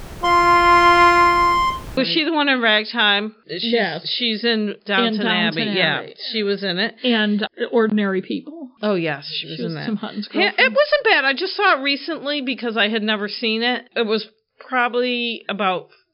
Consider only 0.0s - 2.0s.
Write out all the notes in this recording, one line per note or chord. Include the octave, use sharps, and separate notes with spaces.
F4 C6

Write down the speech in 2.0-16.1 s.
Was she the one in Ragtime? She's, Yes. She's in Downton, Downton Abbey. Abbey. Yeah, she was in it. and Ordinary People. Oh yes, she was She was in that. Tim Hutton's Yeah, it wasn't bad. I just saw it recently because I had never seen it. It was probably about